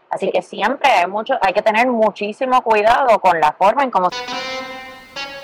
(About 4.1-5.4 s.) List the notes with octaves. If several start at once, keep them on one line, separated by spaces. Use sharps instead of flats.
B3
B3
C4
C#4